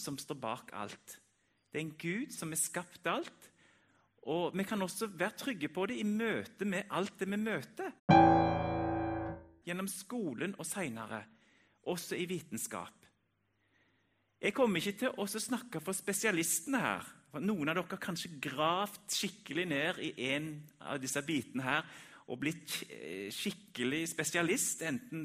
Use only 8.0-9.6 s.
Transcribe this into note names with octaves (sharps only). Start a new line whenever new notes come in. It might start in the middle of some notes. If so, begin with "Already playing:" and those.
A1 E2 G5 G#5